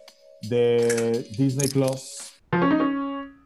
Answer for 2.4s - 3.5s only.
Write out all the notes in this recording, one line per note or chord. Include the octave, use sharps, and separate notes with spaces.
F3
C#4
D#4
C#4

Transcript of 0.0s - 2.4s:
de Disney Plus.